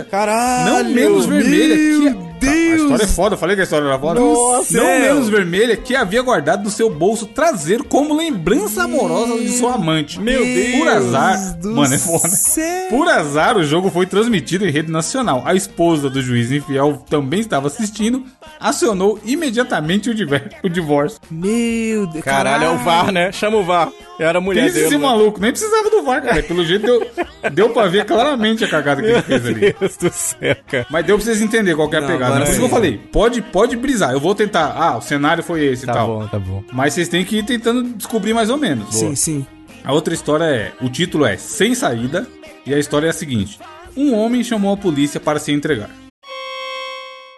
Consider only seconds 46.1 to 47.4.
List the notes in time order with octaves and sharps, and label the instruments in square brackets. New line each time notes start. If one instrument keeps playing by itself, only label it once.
[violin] C5 C#6